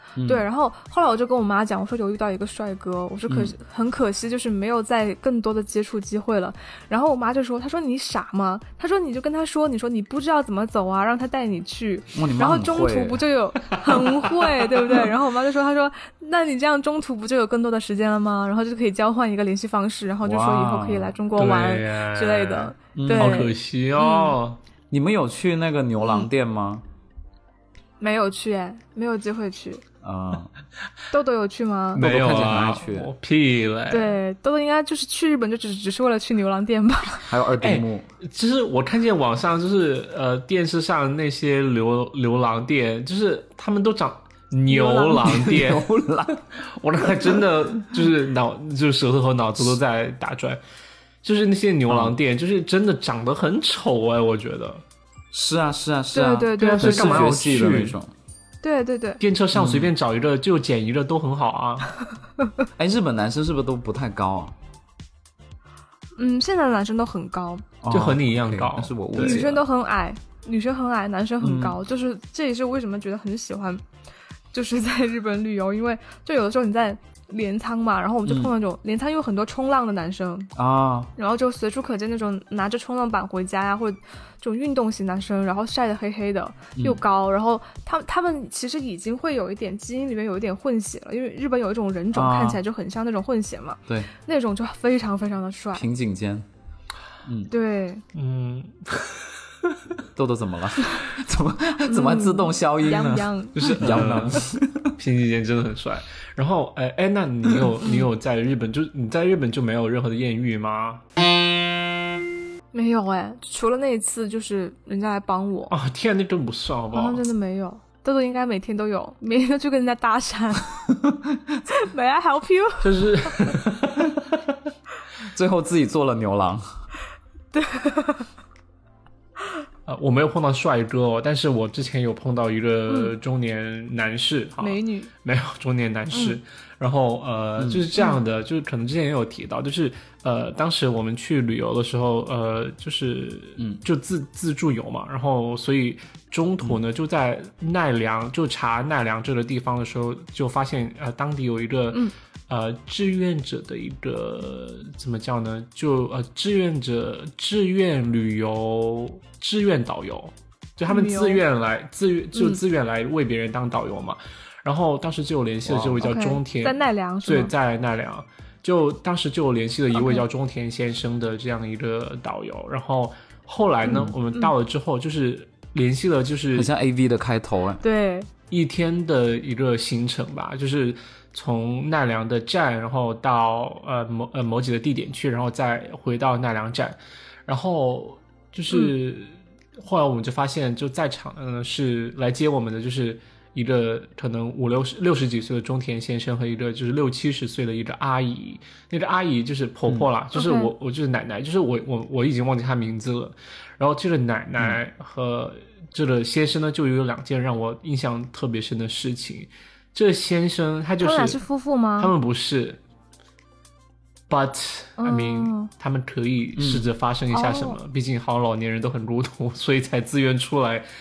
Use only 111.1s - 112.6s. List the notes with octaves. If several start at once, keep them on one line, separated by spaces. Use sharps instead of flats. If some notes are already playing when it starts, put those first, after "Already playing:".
F3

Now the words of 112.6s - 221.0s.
没有哎，除了那一次就是人家来帮我，啊，天啊，那真不算好不好好像？真的没有。豆豆应该每天都有，每天都去跟人家搭讪。May I help you？就是最后自己做了牛郎，呃，我没有碰到帅哥哦，但是我之前有碰到一个中年男士，哈美女，没有中年男士，然后呃，就是这样的，就是可能之前也有提到，就是呃，当时我们去旅游的时候，呃，就是嗯，就自自助游嘛，然后所以中途呢，就在奈良，就查奈良这个地方的时候，就发现呃，当地有一个嗯呃志愿者的一个怎么叫呢？就呃志愿者志愿旅游志愿导游，就他们自愿来自愿就嗯自愿来为别人当导游嘛。然后当时就有联系了这位叫中田，在奈良是对，在奈良，就当时就有联系了一位叫中田先生的这样一个导游。然后 后来呢，嗯我们到了之后，就是联系了，就是很像 A V 的开头啊。对，一天的一个行程吧，就是从奈良的站，然后到呃某呃某几个地点去，然后再回到奈良站，然后就是、后来我们就发现，就在场的呢是来接我们的，就是一个可能五六十六十几岁的中田先生和一个就是六七十岁的一个阿姨，那个阿姨就是婆婆啦，就是我我就是奶奶，就是我我我已经忘记她名字了。然后这个奶奶和这个先生呢，就有两件让我印象特别深的事情。这先生他就是他们俩是夫妇吗？他们不是，but I 哦 mean，、他们可以试着发生一下什么，毕竟好像老年人都很孤独， 所以才自愿出来，